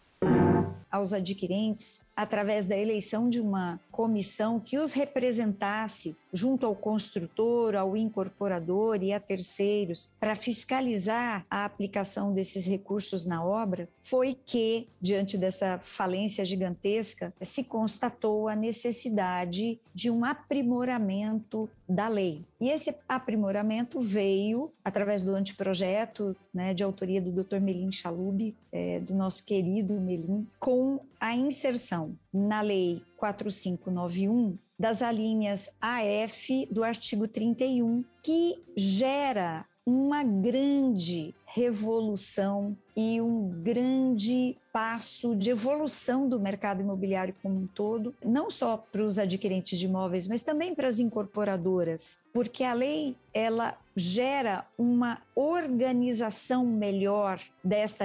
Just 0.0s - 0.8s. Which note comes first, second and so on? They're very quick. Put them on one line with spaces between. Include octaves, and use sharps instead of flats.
F#3 D#3 B2 F3 G2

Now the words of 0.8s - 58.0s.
aos adquirentes, através da eleição de uma comissão que os representasse junto ao construtor, ao incorporador e a terceiros, para fiscalizar a aplicação desses recursos na obra, foi que, diante dessa falência gigantesca, se constatou a necessidade de um aprimoramento da lei. E esse aprimoramento veio através do anteprojeto, né, de autoria do Dr. Melim Chalub, é, do nosso querido Melim, com a inserção na Lei 4591 das alíneas AF do artigo 31, que gera uma grande revolução e um grande passo de evolução do mercado imobiliário como um todo, não só para os adquirentes de imóveis, mas também para as incorporadoras, porque a lei ela gera uma organização melhor desta